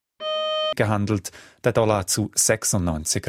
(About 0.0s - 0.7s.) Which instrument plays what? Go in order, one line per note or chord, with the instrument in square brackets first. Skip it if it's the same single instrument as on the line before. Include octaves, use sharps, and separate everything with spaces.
[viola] D#5